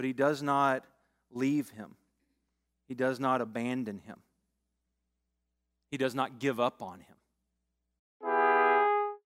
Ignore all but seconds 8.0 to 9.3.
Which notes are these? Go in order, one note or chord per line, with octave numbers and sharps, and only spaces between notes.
B3 E4 G4 G#4